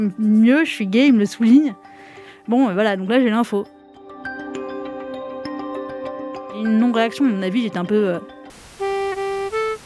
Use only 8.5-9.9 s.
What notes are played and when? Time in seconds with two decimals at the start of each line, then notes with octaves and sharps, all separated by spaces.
8.80 G4
9.12 F#4
9.15 G4
9.51 A4